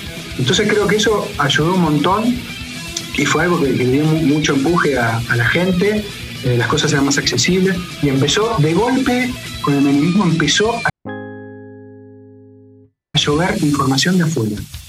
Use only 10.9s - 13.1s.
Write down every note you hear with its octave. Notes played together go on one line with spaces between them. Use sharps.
G#2 C4 G#4 G#6